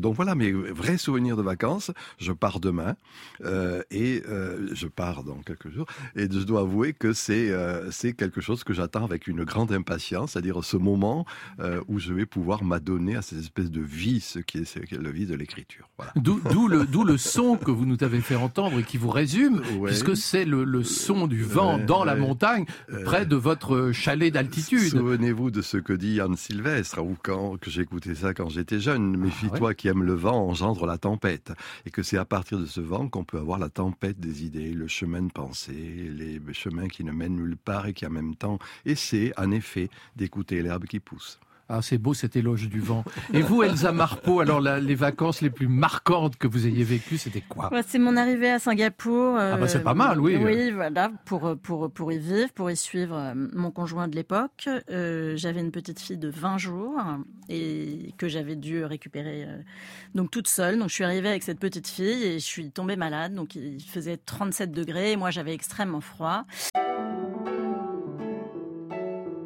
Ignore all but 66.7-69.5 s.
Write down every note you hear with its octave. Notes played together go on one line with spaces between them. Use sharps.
E4 G4 D5 F#5
B3
A3
F#3
G3
A3
B3 F#4 A4 C#5 G5
A3
G3
F#3
E3
D3
A3 C#4 E4 A4
G3
E3
F#3 A4 C#5 E5 A5
E3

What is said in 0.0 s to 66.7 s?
Donc voilà mes vrais souvenirs de vacances. Je pars demain euh, et euh, je pars dans quelques jours. Et je dois avouer que c'est euh, c'est quelque chose que j'attends avec une grande impatience, c'est-à-dire ce moment euh, où je vais pouvoir m'adonner à cette espèce de vie, ce qui est, ce qui est le vie de l'écriture. Voilà. D'où le, le son que vous nous avez fait entendre qui vous résume, puisque c'est le, le, son du vent dans la montagne, près de votre chalet d'altitude. Souvenez-vous de ce que dit Anne Sylvestre, ou quand que j'écoutais ça quand j'étais jeune. Méfie-toi qui aime le vent engendre la tempête, et que c'est à partir de ce vent qu'on peut avoir la tempête des idées, le chemin de pensée, les chemins qui ne mènent nulle part et qui en même temps essaient, en effet, d'écouter l'herbe qui pousse. Ah, c'est beau cet éloge du vent. Et vous, Elsa Marpeau, alors les vacances les plus marquantes que vous ayez vécues, c'était quoi? C'est mon arrivée à Singapour. ah bah c'est pas mal, oui. Oui, voilà, pour pour pour y vivre, pour y suivre euh, mon conjoint de l'époque. Euh, j'avais une petite fille de 20 jours et que j'avais dû récupérer euh, donc toute seule. Donc je suis arrivée avec cette petite fille et je suis tombée malade. Donc il faisait 37 degrés et moi j'avais extrêmement froid